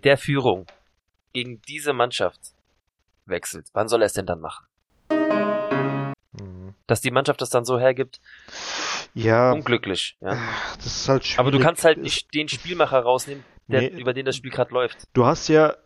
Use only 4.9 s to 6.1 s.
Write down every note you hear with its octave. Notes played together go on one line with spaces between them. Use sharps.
D#4
G#3
C#3